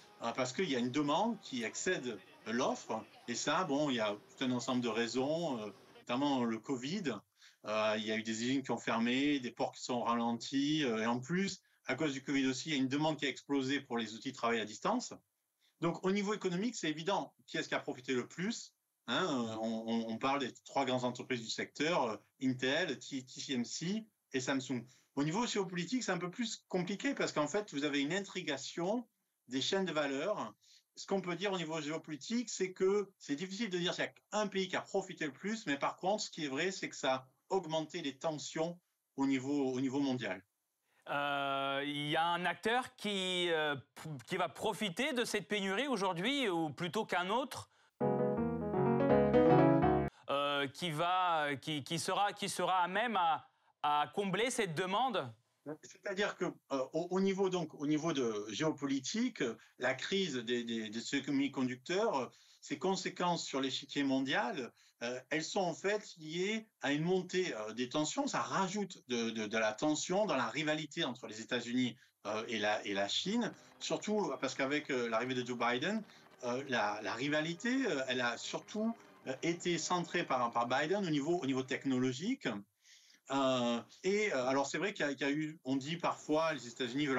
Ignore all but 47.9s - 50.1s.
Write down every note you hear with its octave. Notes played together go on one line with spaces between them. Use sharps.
C#3 F#3 G#3 B3
G#3 B3
E2 A#3
G#3
C#3 F#3
A#3
C#4
C#2 G#3 B3
B3 D#4
C#3 E3 F#4
C#4 E4
C#2 D#4 F#4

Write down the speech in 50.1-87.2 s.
euh, qui, sera, à même à combler cette demande? C'est-à-dire que au, niveau donc au niveau de géopolitique, la crise des, des, semi-conducteurs ces conséquences sur l'échiquier mondial, euh, elles sont en fait liées à une montée euh, des tensions. Ça rajoute de, la tension dans la rivalité entre les États-Unis euh, et, la, Chine, surtout parce qu'avec euh, l'arrivée de Joe Biden, euh, la, rivalité, elle a surtout été centrée par, Biden au niveau technologique. Euh, et alors c'est vrai qu'il y, a eu, on dit parfois les États-Unis veulent